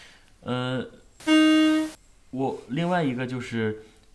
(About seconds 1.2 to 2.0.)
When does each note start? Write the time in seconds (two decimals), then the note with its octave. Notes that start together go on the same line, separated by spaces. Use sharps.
1.27 D#4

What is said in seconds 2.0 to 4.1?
我另外一个就是，